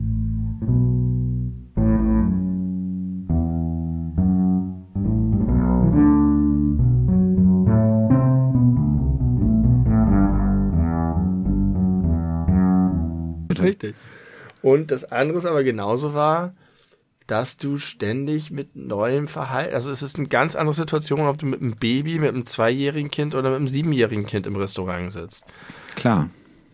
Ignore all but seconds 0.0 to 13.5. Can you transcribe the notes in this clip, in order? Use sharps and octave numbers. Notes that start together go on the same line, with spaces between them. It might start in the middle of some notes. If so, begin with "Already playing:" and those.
Already playing: A1 A2
A2
B1 B2
A1 A2
A1 A2
F#2
E2
F#2
G2
A1 A2
G2
A2
B1 B2
E3
D2 D3
B1 B2
F#2 F#3
F#2 F#3
A2 A3
C3 C4
B2 B3
D2 D3
C2 C3
B1 B2
G2
A1 A2
B1 B2
A1 A2
G1 G2
G1 G2
E2
F#2
G1 G2
F#2
E2
F#2
E2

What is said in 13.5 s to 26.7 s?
Das ist richtig. Und das andere ist aber genauso wahr, dass du ständig mit neuem Verhalten, also es ist eine ganz andere Situation, ob du mit einem Baby, mit einem zweijährigen Kind oder mit einem siebenjährigen Kind im Restaurant sitzt. Klar.